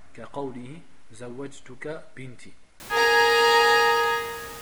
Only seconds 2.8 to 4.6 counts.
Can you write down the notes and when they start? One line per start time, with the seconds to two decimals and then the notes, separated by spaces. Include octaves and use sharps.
2.91 G#4 A#4 G#5 A#5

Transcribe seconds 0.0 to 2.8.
كقوله زوجتك بنتي.